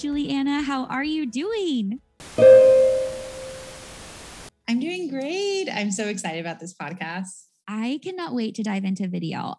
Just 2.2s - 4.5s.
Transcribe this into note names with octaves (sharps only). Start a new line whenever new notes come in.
C5 D5 D#5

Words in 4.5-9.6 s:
I'm doing great. I'm so excited about this podcast. I cannot wait to dive into video.